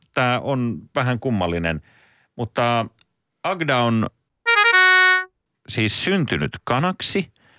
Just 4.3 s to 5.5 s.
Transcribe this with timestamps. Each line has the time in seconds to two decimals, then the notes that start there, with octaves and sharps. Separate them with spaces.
4.47 A#4
4.56 G#4
4.64 A#4
4.73 F#4